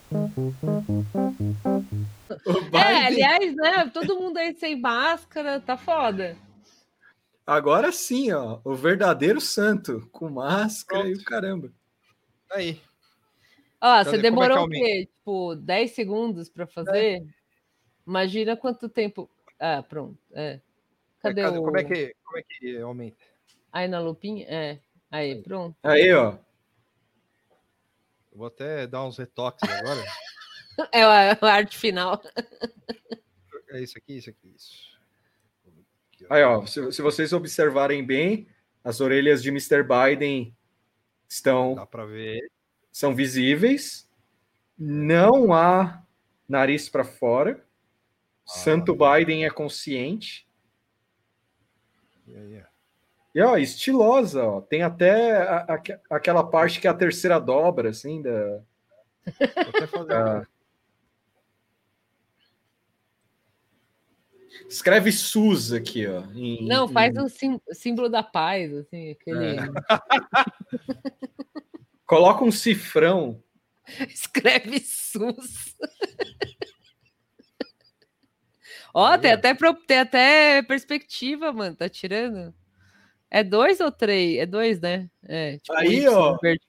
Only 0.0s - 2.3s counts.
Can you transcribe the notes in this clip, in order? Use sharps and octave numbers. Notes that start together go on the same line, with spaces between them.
D#3 G#3
C3
D#3 G#3
G#2
G3 C4
G#2
G3 C4
G#2